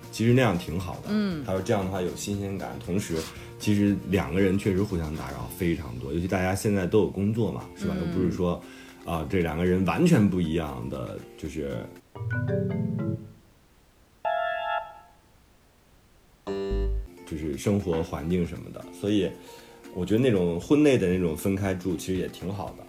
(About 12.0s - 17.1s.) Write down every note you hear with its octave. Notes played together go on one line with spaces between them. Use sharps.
G2 A#2
D3 B3 F#6
F#3 G4 G#4 D5
B2 E3 A3
G#2 C#3 G#3 E4
E5 F5 G#5 A5
G2
G#1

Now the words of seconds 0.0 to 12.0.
其实那样挺好的。嗯，他说这样的话有新鲜感，同时其实两个人确实互相打扰非常多，尤其大家现在都有工作嘛，是吧？又不是说啊、这两个人完全不一样的，就是